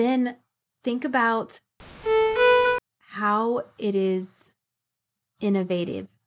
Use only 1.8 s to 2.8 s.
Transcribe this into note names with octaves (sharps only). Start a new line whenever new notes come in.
A4
B4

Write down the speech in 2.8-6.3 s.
how it is innovative,